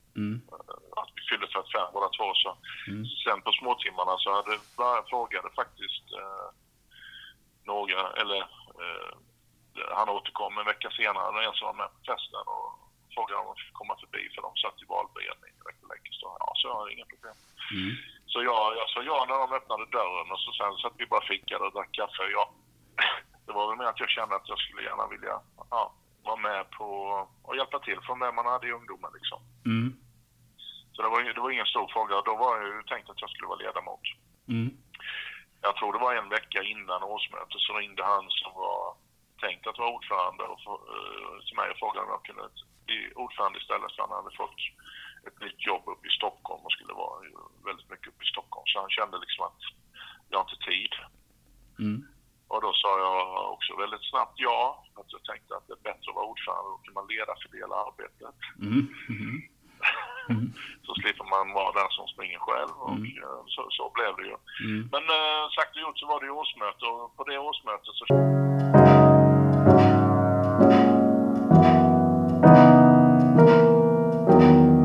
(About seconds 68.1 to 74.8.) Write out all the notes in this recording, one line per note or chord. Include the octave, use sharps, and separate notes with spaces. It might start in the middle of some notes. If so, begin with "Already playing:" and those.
Already playing: C#3 F#3 C#4 E4 G#4
F#2 C#3 G#3 D#4 F#4
G#2 F#3 C#4 F#4
A#2 G#3 C#4 F#4
F#2 E3 B3 F#4
C#3 E3 B3 D#4
E3 A#3 E4 A#4
E2 D#3 F#3